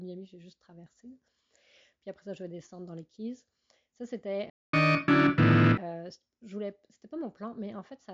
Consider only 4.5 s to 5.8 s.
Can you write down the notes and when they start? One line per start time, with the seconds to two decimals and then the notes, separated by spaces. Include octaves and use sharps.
4.73 D#3 D4 D#5 C#6
5.08 D3 F#3 C#4 D4 E4
5.38 A2 D3 D#3 F3 B3 E4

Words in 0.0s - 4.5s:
Miami, j'ai juste traversé. Puis après ça, je vais descendre dans les Keys. Ça, c'était,